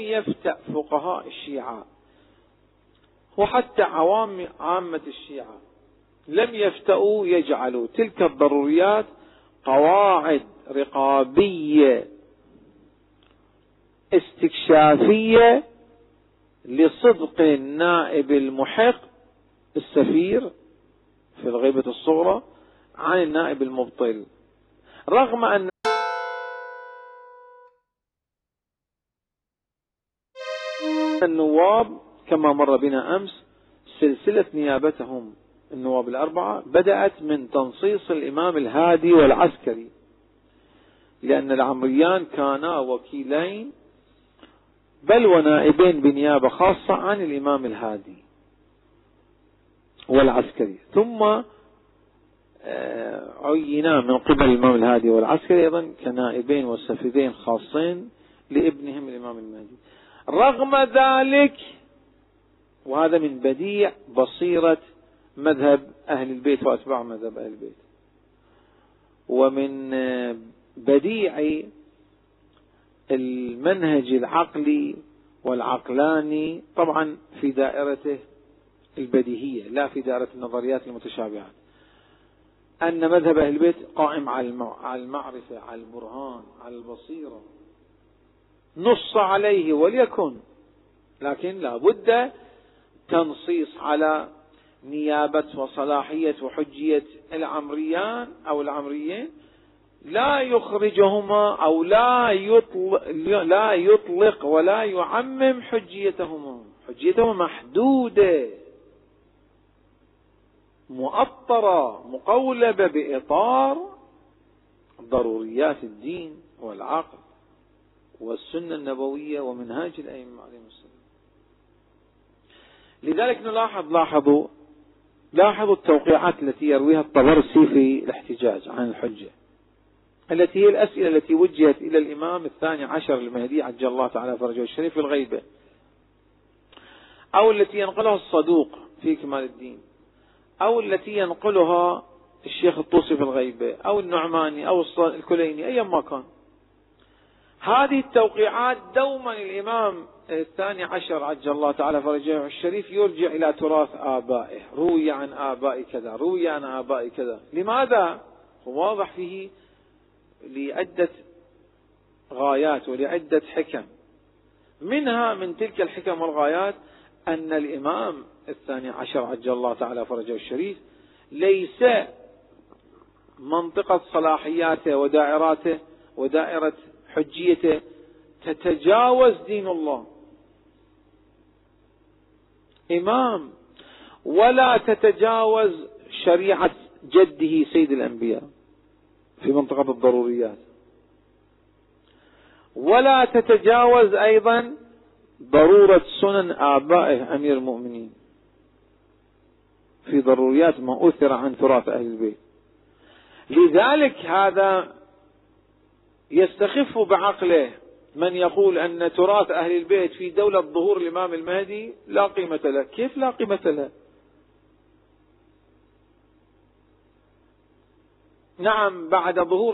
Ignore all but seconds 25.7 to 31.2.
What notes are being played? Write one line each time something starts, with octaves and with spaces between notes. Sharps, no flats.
A4 B4 C5 F5
C5 D#5
D#4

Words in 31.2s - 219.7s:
النواب كما مر بنا أمس سلسلة نيابتهم النواب الأربعة بدأت من تنصيص الإمام الهادي والعسكري لأن العمريان كانا وكيلين بل ونائبين بنيابة خاصة عن الإمام الهادي والعسكري. ثم آه، عينا من قبل الإمام الهادي والعسكري أيضا كنائبين وسفيدين خاصين لابنهم الإمام المهدي. رغم ذلك وهذا من بديع بصيرة مذهب أهل البيت وأتباع مذهب أهل البيت. ومن آه، بديع المنهج العقلي والعقلاني طبعا في دائرته البديهية لا في دائرة النظريات المتشابهات. أن مذهب أهل البيت قائم على المعرفة على البرهان على البصيرة. نص عليه وليكن. لكن لا بد تنصيص على نيابة وصلاحية وحجية العمريان أو العمريين. لا يخرجهما أو لا يطلق, لا يطلق ولا يعمم حجيتهما. حجيتهما محدودة. مؤطرة مقولبة بإطار ضروريات الدين والعقل. والسنة النبوية ومنهاج الأئمة عليهم السلام. لذلك نلاحظ لاحظوا لاحظوا التوقيعات التي يرويها الطبرسي في الاحتجاج عن الحجة التي هي الأسئلة التي وجهت إلى الإمام الثاني عشر المهدي عجل الله تعالى فرجه الشريف في الغيبة أو التي ينقلها الصدوق في كمال الدين أو التي ينقلها الشيخ الطوسي في الغيبة أو النعماني أو الكليني أيا ما كان. هذه التوقيعات دوما الإمام الثاني عشر عجل الله تعالى فرجه الشريف يرجع إلى تراث آبائه. روي عن آباء كذا روي عن آباء كذا. لماذا؟ واضح فيه لعدة غايات ولعدة حكم. منها من تلك الحكم والغايات أن الإمام الثاني عشر عجل الله تعالى فرجه الشريف ليس منطقة صلاحياته ودائراته ودائرة حجيته. تتجاوز دين الله. إمام. ولا تتجاوز شريعة جده سيد الأنبياء في منطقة الضروريات. ولا تتجاوز أيضا ضرورة سنن آبائه أمير المؤمنين في ضروريات ما أثر عن تراث أهل البيت. لذلك هذا يستخف بعقله من يقول أن تراث أهل البيت في دولة ظهور الإمام المهدي لا قيمة له. كيف لا قيمة له؟ نعم بعد ظهور